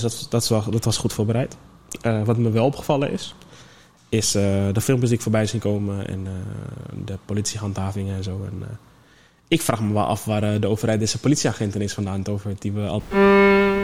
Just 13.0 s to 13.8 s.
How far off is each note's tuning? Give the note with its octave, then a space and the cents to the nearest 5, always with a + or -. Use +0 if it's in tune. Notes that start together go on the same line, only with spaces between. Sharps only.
G3 +20